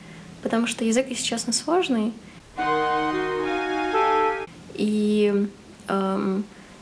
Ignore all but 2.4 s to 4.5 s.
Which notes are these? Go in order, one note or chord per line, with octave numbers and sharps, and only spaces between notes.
D#3 D#4 F#5 C6
F#4
D#4 F5 G#5
G4 A4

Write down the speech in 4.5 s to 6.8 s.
и эм,